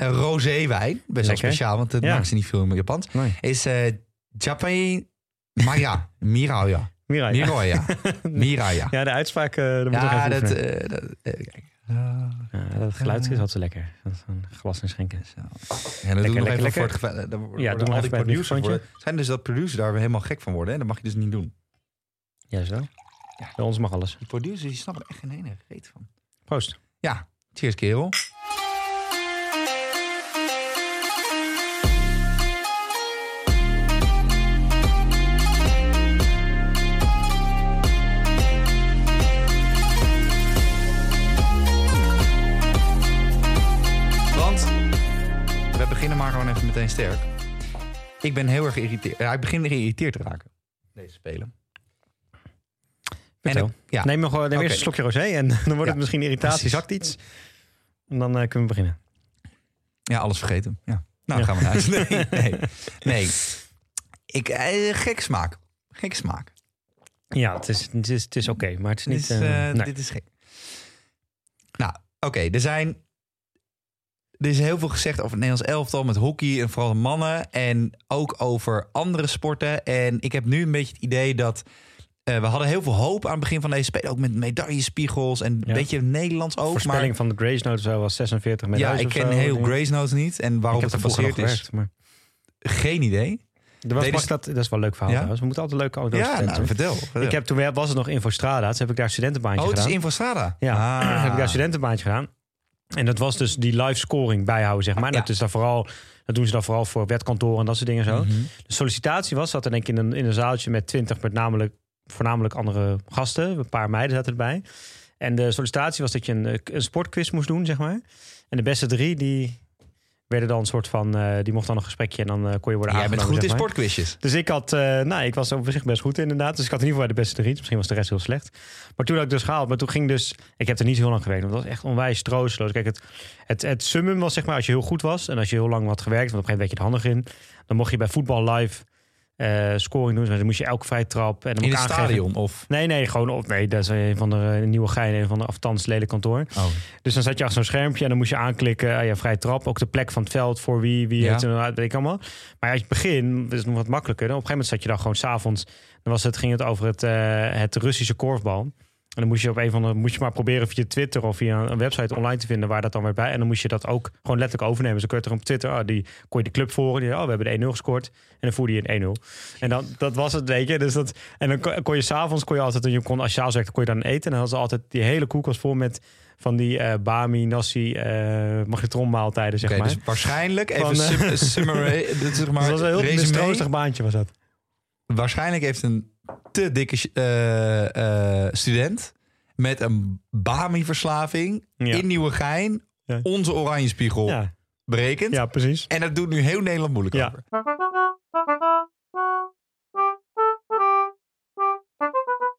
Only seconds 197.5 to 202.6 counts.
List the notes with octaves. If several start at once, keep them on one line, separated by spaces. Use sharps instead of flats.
A3
D4
F#4
F#4
E4
D4
E4
F#4
G4
A4
A4
G4
G4
D4
C5
B4
B4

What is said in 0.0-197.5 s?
Een rosé wijn. Best wel speciaal, want het Ja. maakt ze niet veel in Japans. Nee. Is eh Japan Maya. Miraya. Mirai. Ja. Miraya. Miraya. ja, de uitspraak, uh, daar moet ik Ja, even dat, eh, dat, eh, kijk. Ja, dat geluid is altijd lekker. Dat is een glas en schenken. Ja, dan Lekker, doen we nog lekker, even voor het. Dan Ja, doe al die producers zijn dus dat producers daar weer helemaal gek van worden. Hè? Dat mag je dus niet doen. Ja, zo. Ja, bij ons mag alles. Die producers die snappen er echt geen ene reet van. Proost. Ja, cheers kerel. Beginnen maar gewoon even meteen sterk. Ik ben heel erg geïrriteerd. Ja, ik begin geïrriteerd te raken. Deze spelen. En ik- ja. Neem, nog, neem eerst een slokje rosé en dan wordt Ja, het misschien irritatie, zakt iets. En dan eh, kunnen we beginnen. Ja, alles vergeten. Ja. Nou, Ja. gaan we naar huis. Nee, nee. nee. Ik, eh, gek smaak. Gek smaak. Ja, het is, het is, het is oké, maar het is niet... Is, eh, eh, nee. dit is gek. Nou, oké. er zijn... Er is heel veel gezegd over het Nederlands elftal met hockey en vooral de mannen. En ook over andere sporten. En ik heb nu een beetje het idee dat... eh, we hadden heel veel hoop aan het begin van deze spelen. Ook met medaillespiegels en Ja. een beetje Nederlands ook. Voorspelling maar, van de Grace Note zo was 46 met ja, ik ken heel Grace Notes niet. En waarop heb het er gebaseerd is, gewerkt, maar... geen idee. Er was, dat, dat is wel een leuk verhaal Ja? trouwens. We moeten altijd leuke anekdotes Ja, vertellen, nou, vertel. vertel. Ik heb toen was het nog Infostrada, dus heb ik daar studentenbaantje Oh, het is gedaan. Infostrada. Ja, Ah. heb ik daar studentenbaantje gedaan. En dat was dus die live scoring bijhouden, zeg maar. Ja. Dat, is dan vooral, dat doen ze dan vooral voor wetkantoren en dat soort dingen zo. Mhm. De sollicitatie was dat er denk ik in een, in een zaaltje met twintig, met namelijk voornamelijk andere gasten. Een paar meiden zaten erbij. En de sollicitatie was dat je een, een sportquiz moest doen, zeg maar. En de beste drie, die werden dan een soort van... eh, die mochten dan een gesprekje en dan eh, kon je worden Jij bent aangenomen, goed in zeg maar. sportquizjes. Dus ik had, eh, nou, ik was op zich best goed inderdaad. Dus ik had in ieder geval de beste drie. Misschien was de rest heel slecht. Maar toen had ik dus gehaald. Maar toen ging dus, ik heb er niet zo heel lang gewerkt. Want dat was echt onwijs troosteloos. Kijk, het, het, het summum was zeg maar als je heel goed was. En als je heel lang had gewerkt. Want op een gegeven moment werd je er handig in. Dan mocht je bij voetbal live eh, scoring doen. Dus dan moest je elke vrije trap. En dan In het aangeven- stadion of... Nee, nee, gewoon op. Nee, dat is een van de nieuwe gein, een van de afstands lelijk kantoor. Oh. Dus dan zat je achter zo'n schermpje en dan moest je aanklikken. Ah ja, vrije trap. Ook de plek van het veld voor wie, wie Ja. nou uit, weet ik allemaal. Maar als je begin, dat is nog wat makkelijker. Dan op een gegeven moment zat je dan gewoon s'avonds. Dan was het, ging het over het, eh, het Russische korfbal. En dan moest je op een van de, moest je maar proberen via Twitter of via een website online te vinden waar dat dan weer bij. En dan moest je dat ook gewoon letterlijk overnemen. Dus dan kun je er op Twitter, oh, die kon je de club volgen. Die, oh, we hebben de 1-0 gescoord. En dan voerde je een 1-0. En dan, dat was het, weet je. Dus dat, en dan kon, kon je s'avonds, kon je altijd, je kon, als je werkte, kon je dan eten. En dan hadden ze altijd die hele koelkast vol met van die eh, bami, nasi, eh magnetronmaaltijden, zeg maar. dus waarschijnlijk, even Van, eh, sim, dit zeg maar, Dus dat was een heel mistroostig baantje was dat. Waarschijnlijk heeft een te dikke eh, eh, student met een Bami-verslaving Ja. in Nieuwegein Ja. onze oranje spiegel Ja, berekend. ja precies. En dat doet nu heel Nederland moeilijk Ja, over.